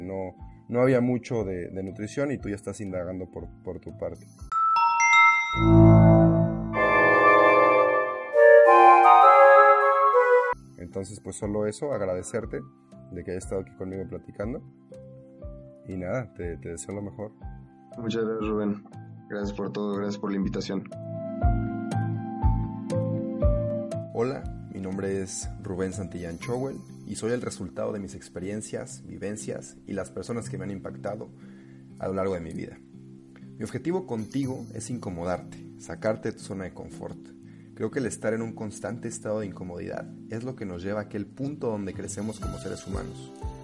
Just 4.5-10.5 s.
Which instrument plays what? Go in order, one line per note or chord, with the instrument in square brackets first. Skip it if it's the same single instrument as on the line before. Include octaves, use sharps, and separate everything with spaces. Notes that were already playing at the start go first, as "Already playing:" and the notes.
[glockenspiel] E6
A#5
C7
E6
[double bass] A1 E3
[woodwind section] E2 G#2 B2 A5 C6 D6
[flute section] A#4 C#5 D5
F4 G5 G#5 C6
F#5 A#5 D#6
G#4 C#5 E6
C#6
B4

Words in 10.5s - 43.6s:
Entonces, pues solo eso, agradecerte de que hayas estado aquí conmigo platicando. Y nada, te, te deseo lo mejor. Muchas gracias, Rubén. Gracias por todo, gracias por la invitación. Hola, nombre es Rubén Santillán Chowell y soy el resultado de mis experiencias, vivencias y las personas que me han impactado a lo largo de mi vida. Mi objetivo contigo es incomodarte, sacarte de tu zona de confort. Creo que el estar en un constante estado de incomodidad es lo que nos lleva a aquel punto donde crecemos como seres humanos.